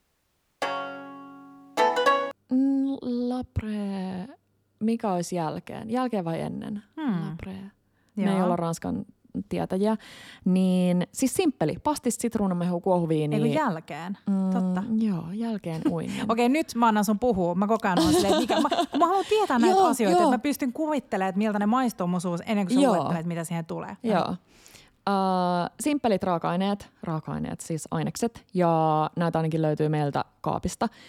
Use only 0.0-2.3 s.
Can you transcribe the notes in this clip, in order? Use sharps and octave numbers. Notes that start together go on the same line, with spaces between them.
C#3 F#3 C#4
E3 A3 B3 A4
B4
C#4 C#5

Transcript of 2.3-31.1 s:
mm, lapre, mikä olisi jälkeen? Jälkeen vai ennen? Hmm. Lapre. Ne ei Joo. olla ranskan tietäjiä. Niin, siis simppeli, pastis, sitruunamehu, kuohuviini. Ei kun jälkeen, mm. totta. Joo, jälkeen uinen. Okei, nyt mä annan sun puhua. Mä koko ajan olen silleen, mikä, mä, mä haluan tietää näitä Joo, asioita, joo. että mä pystyn kuvittelemaan, että miltä ne maistuu mun suussa ennen kuin sä Joo. luettelet, mitä siihen tulee. Joo. Uh, simppelit raaka-aineet, raaka-aineet siis ainekset, ja näitä ainakin löytyy meiltä kaapista,